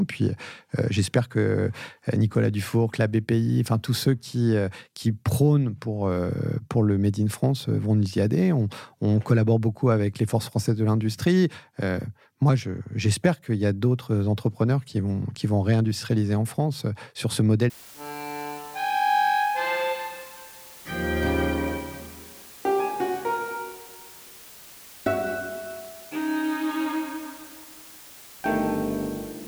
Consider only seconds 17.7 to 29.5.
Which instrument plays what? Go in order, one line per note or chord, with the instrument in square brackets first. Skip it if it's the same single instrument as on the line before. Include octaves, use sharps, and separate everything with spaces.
[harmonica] D3
G5 G#5
C5 A5
[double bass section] D#2 [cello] F3 G5
[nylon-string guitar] C#3 G3
[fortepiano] G4
G#5
F#4
A#4
[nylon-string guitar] F#4 E5
[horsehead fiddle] C#4 D#4
[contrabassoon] G1 [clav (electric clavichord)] D#3 A3 G5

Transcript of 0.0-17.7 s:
Puis, euh, j'espère que Nicolas Dufour, que la BPI, enfin tous ceux qui prônent pour le Made in France vont nous y aider. On, collabore beaucoup avec les forces françaises de l'industrie moi, j'espère qu'il y a d'autres entrepreneurs qui vont, réindustrialiser en France euh, sur ce modèle